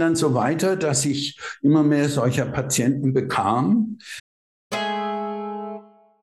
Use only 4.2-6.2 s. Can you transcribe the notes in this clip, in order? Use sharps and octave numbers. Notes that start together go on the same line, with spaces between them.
G#3 A3 G#4 E5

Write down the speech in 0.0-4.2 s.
dann so weiter, dass ich immer mehr solcher Patienten bekam.